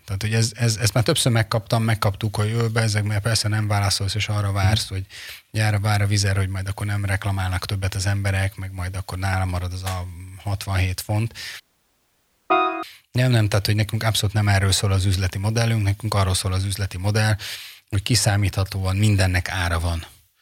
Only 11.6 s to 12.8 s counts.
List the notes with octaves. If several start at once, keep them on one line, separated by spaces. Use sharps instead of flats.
E4 F#4 F5 D#6